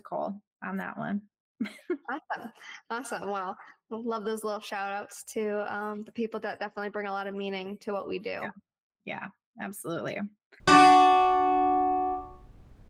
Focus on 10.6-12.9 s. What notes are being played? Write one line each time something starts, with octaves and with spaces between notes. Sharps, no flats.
D4 F#4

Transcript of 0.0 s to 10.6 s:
Cole on that one. awesome. Awesome. Well, love those little shout outs to um, the people that definitely bring a lot of meaning to what we do. Yeah. yeah, absolutely.